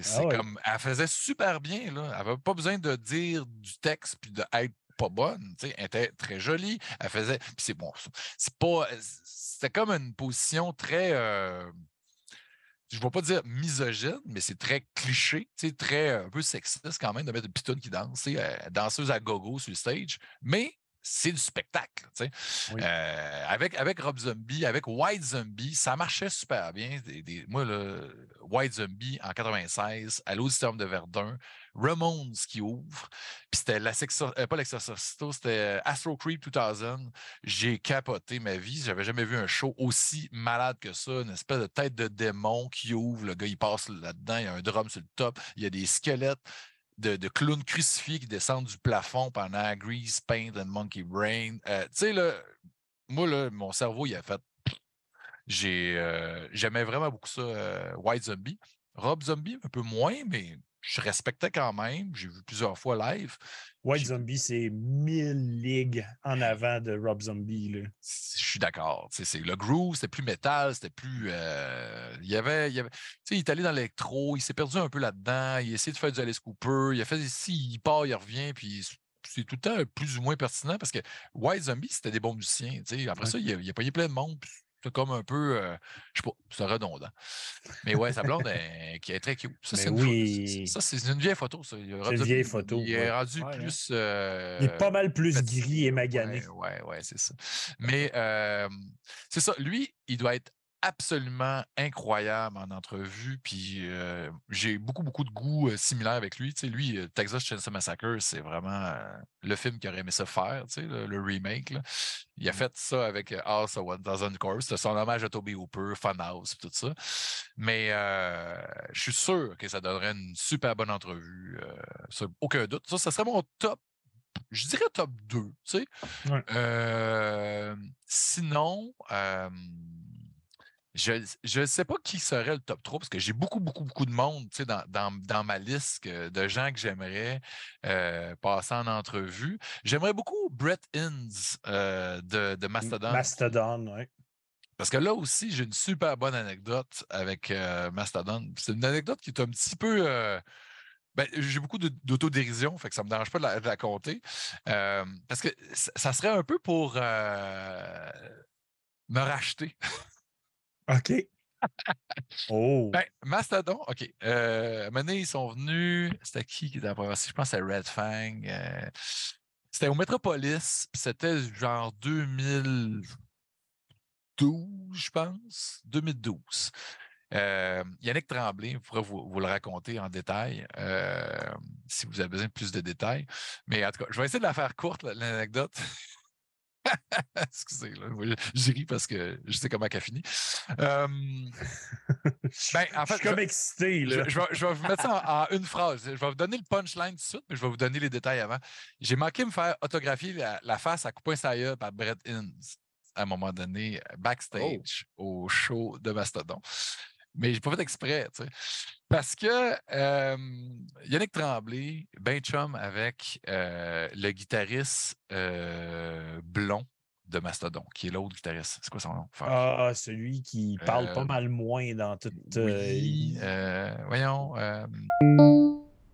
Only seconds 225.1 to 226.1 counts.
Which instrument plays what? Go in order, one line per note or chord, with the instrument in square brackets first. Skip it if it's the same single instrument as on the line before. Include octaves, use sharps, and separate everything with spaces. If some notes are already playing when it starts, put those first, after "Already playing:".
Already playing: [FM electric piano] F5
D3
D4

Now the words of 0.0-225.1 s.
Ah c'est comme. Elle faisait super bien, là. Elle n'avait pas besoin de dire du texte puis d'être pas bonne. Tu sais. Elle était très jolie. Elle faisait. Puis c'est bon. C'est pas. C'était comme une position très. Euh, je ne vais pas dire misogyne, mais c'est très cliché, très un peu sexiste quand même de mettre une pitonne qui danse, euh, danseuse à gogo sur le stage. Mais c'est du spectacle. Euh, avec, avec Rob Zombie, avec White Zombie, ça marchait super bien. moi, le White Zombie en 96, à l'Auditorium de Verdun, Ramones qui ouvre, puis c'était la euh, pas l'Exorcito, c'était euh, Astro Creep 2000. J'ai capoté ma vie. J'avais jamais vu un show aussi malade que ça. Une espèce de tête de démon qui ouvre. Le gars, il passe là-dedans. Il y a un drum sur le top. Il y a des squelettes de, clowns crucifiés qui descendent du plafond pendant Grease, Paint and Monkey Brain. Euh, tu sais, là, moi, là, mon cerveau, il a fait. Euh, j'aimais vraiment beaucoup ça, euh, White Zombie. Rob Zombie, un peu moins, mais je respectais quand même. J'ai vu plusieurs fois live. White Zombie, c'est mille ligues en avant de Rob Zombie. Là. Je suis d'accord. C'est, le groove, c'était plus métal, c'était plus. Euh, il y avait. Il, avait, il est allé dans l'électro, il s'est perdu un peu là-dedans, il a essayé de faire du Alice Cooper, il a fait ici, il part, il revient, puis c'est tout le temps plus ou moins pertinent parce que White Zombie, c'était des bons musiciens. Après ça, il a, il a payé plein de monde. Comme un peu, euh, je sais pas, c'est redondant. Mais ouais, sa blonde est, qui est très cute. Ça, c'est oui. une, vieille photo. C'est une vieille photo. Il est rendu plus. Euh, il est pas mal plus gris et magané. Ouais, ouais, c'est ça. Mais euh, c'est ça. Lui, il doit être absolument incroyable en entrevue. Puis euh, j'ai beaucoup, beaucoup de goûts euh, similaires avec lui. Tu sais, lui, euh, Texas Chainsaw Massacre, c'est vraiment le film qu'il aurait aimé ça faire, tu sais, le, remake. Il a fait ça avec House of 1000 Corps. C'était son hommage à Toby Hooper, Funhouse, tout ça. Mais je suis sûr que ça donnerait une super bonne entrevue. aucun doute. Ça, ça serait mon top je dirais top 2. Tu sais. sinon, je ne sais pas qui serait le top 3 parce que j'ai beaucoup, beaucoup, beaucoup de monde dans, dans, dans, ma liste de gens que j'aimerais euh, passer en entrevue. J'aimerais beaucoup Brett Inns euh, de, de, Mastodon. Mastodon, oui. Parce que là aussi, j'ai une super bonne anecdote avec euh, Mastodon. C'est une anecdote qui est un petit peu. Ben, j'ai beaucoup d'autodérision, fait que ça ne me dérange pas de la, de la compter. parce que ça serait un peu pour me racheter. OK. oh. Ben, Mastodon, OK. Euh, ils sont venus. C'était qui qui était Je pense que c'était Red Fang. Euh, c'était au Metropolis. C'était genre 2012, je pense. 2012. Euh, Yannick Tremblay pourrait vous, vous, le raconter en détail euh, si vous avez besoin de plus de détails. Mais en tout cas, je vais essayer de la faire courte, l'anecdote. Excusez, là, je ris parce que je sais comment elle a fini. Euh, ben, en fait, je suis comme excité. Là. Je, vais, vous mettre ça en, une phrase. Je vais vous donner le punchline tout de suite, mais je vais vous donner les détails avant. J'ai manqué me faire autographier la, face à coupin saïa par Brett Inns à un moment donné, backstage oh. au show de Mastodon. Mais j'ai pas fait exprès, tu sais. Parce que euh, Yannick Tremblay, ben chum avec euh, le guitariste euh, blond de Mastodon, qui est l'autre guitariste. C'est quoi son nom? Ah, celui qui parle pas mal moins dans toute. Oui, voyons.